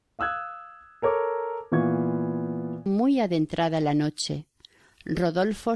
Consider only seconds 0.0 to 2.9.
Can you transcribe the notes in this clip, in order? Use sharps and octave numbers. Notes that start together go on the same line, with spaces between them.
F5 D#6 E6 F#6 G#6
A4 A#4 C#5 D6
A#2 E3 B3 F4 C#6 G#6